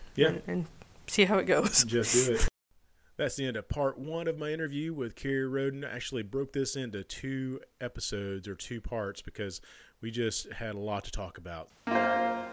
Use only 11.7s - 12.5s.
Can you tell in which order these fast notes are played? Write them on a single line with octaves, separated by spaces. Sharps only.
A#3 F4 C5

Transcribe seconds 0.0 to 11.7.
Yeah. and, and see how it goes. Just do it. That's the end of part one of my interview with Keri Roden. I actually broke this into two episodes or two parts because we just had a lot to talk about.